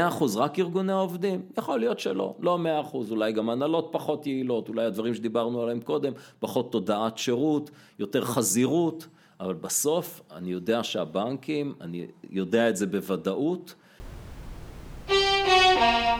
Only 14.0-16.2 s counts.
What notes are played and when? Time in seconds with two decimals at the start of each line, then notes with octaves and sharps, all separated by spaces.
15.11 G4
15.47 F#4
15.79 A#3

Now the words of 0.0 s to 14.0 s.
100% רק ארגוני העובדים? יכול להיות שלא, לא 100%, אולי גם הנהלות פחות יעילות, אולי הדברים שדיברנו עליהם קודם, פחות תודעת שירות, יותר חזירות, אבל בסוף אני יודע שהבנקים, אני יודע את זה בוודאות,